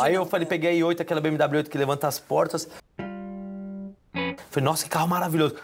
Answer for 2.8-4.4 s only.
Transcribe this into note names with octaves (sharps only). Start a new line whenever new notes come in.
G3 F4
F2 C#4 B4